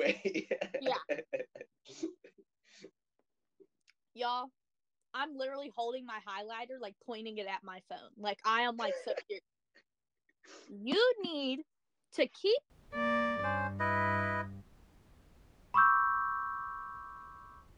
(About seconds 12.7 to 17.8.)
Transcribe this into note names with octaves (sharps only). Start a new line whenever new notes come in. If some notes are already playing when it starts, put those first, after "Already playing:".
A#3 D5
G2 C#4 C5
E4 B4 D#5
B5 C#6 D6 E6 G6